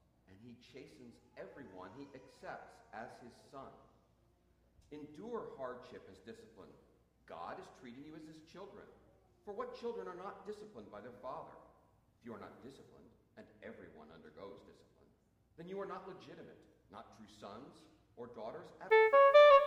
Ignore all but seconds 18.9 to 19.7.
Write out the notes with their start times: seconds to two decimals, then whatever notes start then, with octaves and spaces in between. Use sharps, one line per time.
18.92 A4
19.13 C#5
19.34 D5
19.51 C#5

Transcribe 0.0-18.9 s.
and he chastens everyone he accepts as his son. Endure hardship as discipline. God is treating you as his children. For what children are not disciplined by their father? If you are not disciplined, and everyone undergoes discipline, then you are not legitimate, not true sons or daughters at